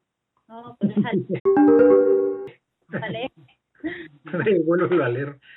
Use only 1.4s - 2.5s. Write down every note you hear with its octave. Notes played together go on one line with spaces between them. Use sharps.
G4
D4
A#4
B4
G4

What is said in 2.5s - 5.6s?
déjale. Vuelvo a leer.